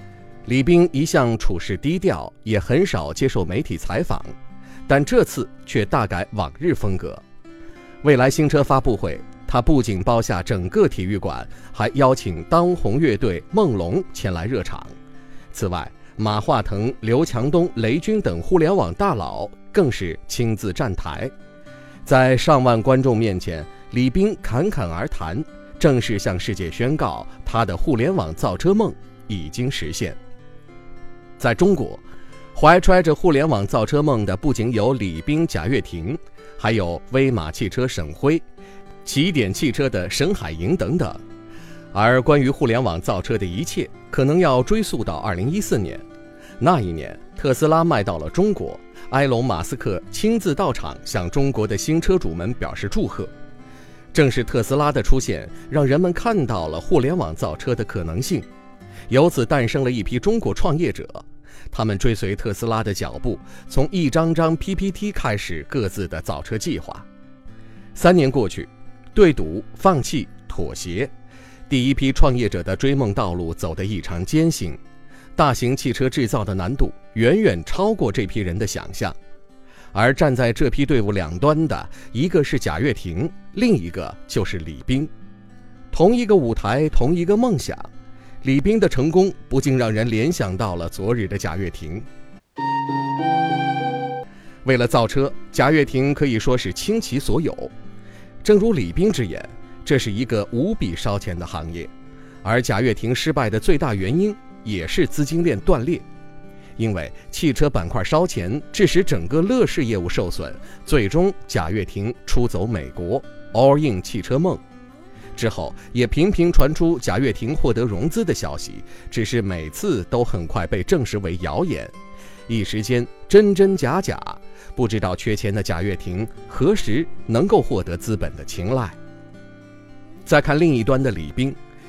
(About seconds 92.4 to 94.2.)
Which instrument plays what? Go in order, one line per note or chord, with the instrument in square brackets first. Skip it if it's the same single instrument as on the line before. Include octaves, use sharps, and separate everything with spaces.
[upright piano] C#3 [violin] A#5
[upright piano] C#3 [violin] A#5
[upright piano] E3 [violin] G5
[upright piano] C#3
B3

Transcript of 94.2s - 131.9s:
为了造车，贾跃亭可以说是倾其所有。正如李斌之言，这是一个无比烧钱的行业。而贾跃亭失败的最大原因也是资金链断裂，因为汽车板块烧钱，致使整个乐视业务受损，最终贾跃亭出走美国，all in 汽车梦。之后也频频传出贾跃亭获得融资的消息，只是每次都很快被证实为谣言，一时间真真假假，不知道缺钱的贾跃亭何时能够获得资本的青睐。再看另一端的李斌。